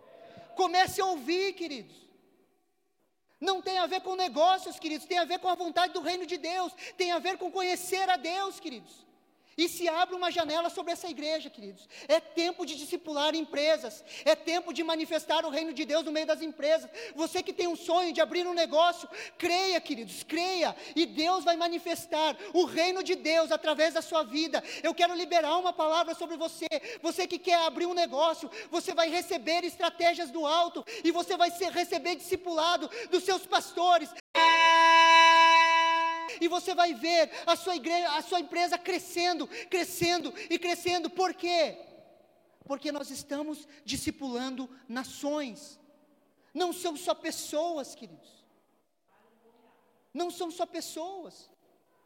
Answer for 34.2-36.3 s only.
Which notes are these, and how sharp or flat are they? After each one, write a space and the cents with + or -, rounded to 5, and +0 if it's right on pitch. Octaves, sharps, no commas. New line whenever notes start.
E4 +0